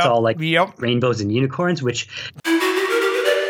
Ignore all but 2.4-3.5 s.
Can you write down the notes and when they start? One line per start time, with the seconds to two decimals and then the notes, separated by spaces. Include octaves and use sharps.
2.45 E4
2.60 F#4
2.76 G4
2.90 A#4
3.01 G4
3.14 B4
3.25 D5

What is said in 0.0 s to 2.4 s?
it's all like yep. rainbows and unicorns, which